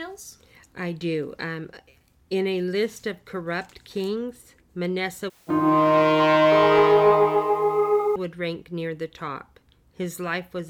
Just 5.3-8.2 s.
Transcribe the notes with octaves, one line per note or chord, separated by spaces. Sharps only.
D#3 D#4 F4 C6
G#4 E5 B5